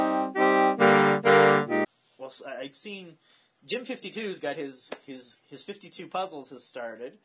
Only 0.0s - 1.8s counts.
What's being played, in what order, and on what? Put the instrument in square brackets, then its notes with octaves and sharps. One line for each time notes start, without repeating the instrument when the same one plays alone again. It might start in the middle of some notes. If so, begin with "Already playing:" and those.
Already playing: [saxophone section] G3 C4 D#4 G4
G3 C4 D#4 G4
D3 G3 A#3
D3 G3 A#3
A#2 G#3 D#4 G4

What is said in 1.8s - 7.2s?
Well, I'd seen Jim 52's got his his his 52 puzzles has started.